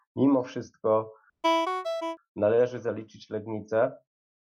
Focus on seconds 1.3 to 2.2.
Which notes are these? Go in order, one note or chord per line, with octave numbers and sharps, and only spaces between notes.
E4
F#4
E5
E4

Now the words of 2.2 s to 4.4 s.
należy zaliczyć Legnicę,